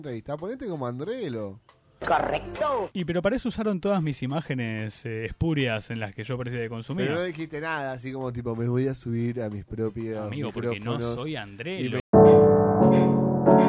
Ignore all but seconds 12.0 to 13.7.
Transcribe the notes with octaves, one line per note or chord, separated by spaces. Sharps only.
A1 G2 D3 A3
D2 C#3 F#3
D3 F#3 A3 C#4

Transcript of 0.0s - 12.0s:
entrevista, ponete como Andrelo. Correcto. Y pero para eso usaron todas mis imágenes eh, espurias en las que yo parecía de consumir. Pero no dijiste nada, así como tipo, me voy a subir a mis propios Amigo, porque no micrófonos soy Y Andrelo.